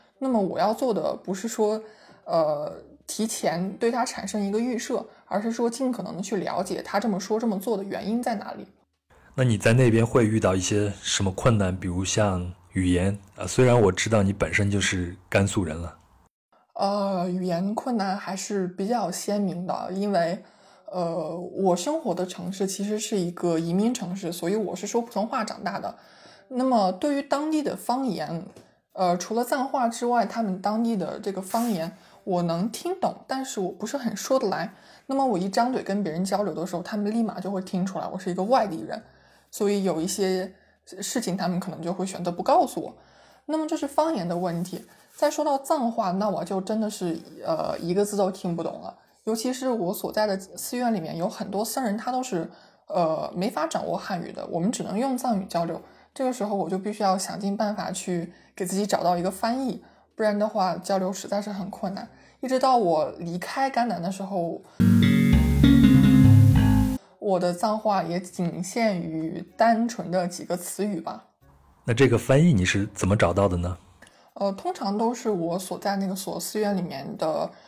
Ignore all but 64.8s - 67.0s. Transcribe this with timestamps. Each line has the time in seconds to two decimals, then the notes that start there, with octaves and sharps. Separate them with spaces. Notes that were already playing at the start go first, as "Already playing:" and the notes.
Already playing: G#2 F#3 A#3
65.02 C#3
65.33 C#2
65.63 C#2 A#3 C#4
65.83 G#3 C4
65.94 C#3
66.03 G#3 C4
66.24 G#2
66.55 G#1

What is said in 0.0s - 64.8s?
那么我要做的不是说，呃，提前对他产生一个预设，而是说尽可能的去了解他这么说这么做的原因在哪里。那你在那边会遇到一些什么困难？比如像语言啊，虽然我知道你本身就是甘肃人了，呃，语言困难还是比较鲜明的，因为，呃，我生活的城市其实是一个移民城市，所以我是说普通话长大的。那么对于当地的方言。呃，除了藏话之外，他们当地的这个方言我能听懂，但是我不是很说得来。那么我一张嘴跟别人交流的时候，他们立马就会听出来我是一个外地人，所以有一些事情他们可能就会选择不告诉我。那么这是方言的问题。再说到藏话，那我就真的是呃一个字都听不懂了。尤其是我所在的寺院里面有很多僧人，他都是呃没法掌握汉语的，我们只能用藏语交流。这个时候我就必须要想尽办法去给自己找到一个翻译，不然的话交流实在是很困难。一直到我离开甘南的时候，